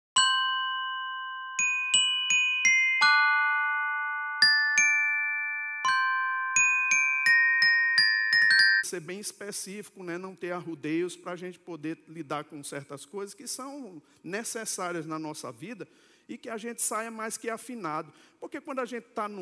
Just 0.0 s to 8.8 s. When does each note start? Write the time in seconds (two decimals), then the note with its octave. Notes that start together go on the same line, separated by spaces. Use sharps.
0.16 C6 G6 F#7
1.59 D#7
1.94 F#7
2.30 D#7
2.65 C7
3.01 A5 D6 F#6
4.42 A6
4.78 D7
5.85 C6 G6
6.56 D#7
6.91 D7
7.26 A#6
7.62 A#6
7.98 A6
8.33 A#6
8.42 A6
8.51 G6
8.59 A6